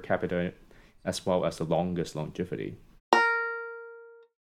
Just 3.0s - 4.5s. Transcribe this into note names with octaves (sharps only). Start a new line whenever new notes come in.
A#4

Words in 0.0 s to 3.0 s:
capita, as well as the longest longevity.